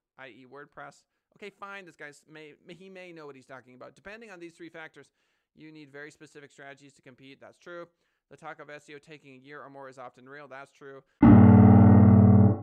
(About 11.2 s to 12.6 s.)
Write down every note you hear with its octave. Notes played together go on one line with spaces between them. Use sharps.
G2 A#2 A#3 D4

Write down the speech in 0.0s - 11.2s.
i.e., WordPress. Okay, fine. This guy's may he may know what he's talking about. Depending on these three factors, you need very specific strategies to compete. That's true. The talk of SEO taking a year or more is often real. That's true.